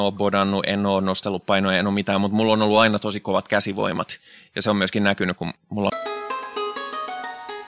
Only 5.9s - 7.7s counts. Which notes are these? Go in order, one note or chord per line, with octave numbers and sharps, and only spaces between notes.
E5
G#4
C5
G#5
G#4
C#5
D#5
F#5
A#5
G#4